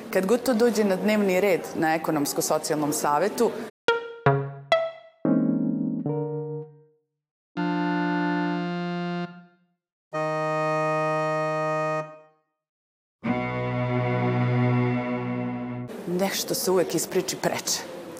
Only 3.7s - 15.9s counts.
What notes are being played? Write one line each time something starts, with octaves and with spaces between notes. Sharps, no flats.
A#4
C#3
E5
E3 G#3 A#3 C4 C#4 D#4
D3 A#4
F3 D4
D#3 D#5
B1 B2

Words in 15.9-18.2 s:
nešto se uvek ispriči preče